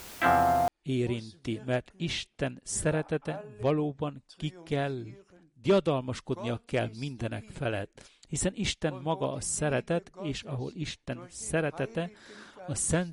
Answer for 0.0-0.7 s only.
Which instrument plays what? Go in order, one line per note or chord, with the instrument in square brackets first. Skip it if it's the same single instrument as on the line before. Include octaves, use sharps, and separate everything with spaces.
[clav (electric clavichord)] E2 C3 F3 C4 E4 [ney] F5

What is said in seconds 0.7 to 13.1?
érinti, mert Isten szeretete valóban ki kell, diadalmaskodnia kell mindenek felett, hiszen Isten maga a szeretet, és ahol Isten szeretete, a Szent